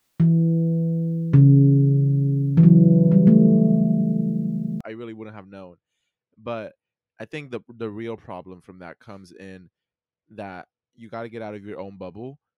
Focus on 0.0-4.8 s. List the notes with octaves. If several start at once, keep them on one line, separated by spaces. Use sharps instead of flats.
E3
C#3
E3
F#3
G3
A3